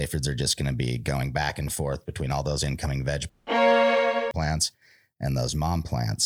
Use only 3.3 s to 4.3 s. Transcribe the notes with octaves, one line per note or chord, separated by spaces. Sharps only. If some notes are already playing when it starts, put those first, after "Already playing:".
A#3 C#5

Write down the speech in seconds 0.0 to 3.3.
aphids are just going to be going back and forth between all those incoming veg